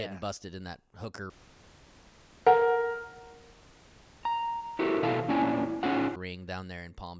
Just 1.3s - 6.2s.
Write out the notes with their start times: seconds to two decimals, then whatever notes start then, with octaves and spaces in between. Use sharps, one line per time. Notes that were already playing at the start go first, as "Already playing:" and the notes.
2.46 A#4 F#5
4.25 A#5
4.79 E4 F#4 G4 A4 A#4
5.02 B2 E3 A4 F5 A5
5.28 E2 A#2 C#4 D4 E4 G#5
5.83 C#4 D#4 F4 G#4 F#5